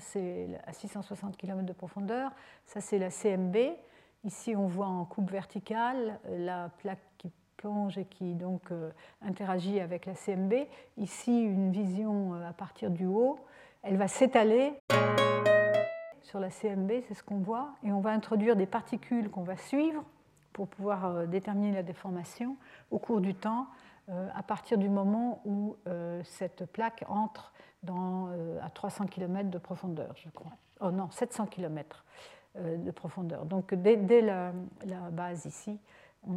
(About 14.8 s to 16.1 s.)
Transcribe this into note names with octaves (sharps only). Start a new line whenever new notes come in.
A#2 G#3 C#5
C#5
D#5
E5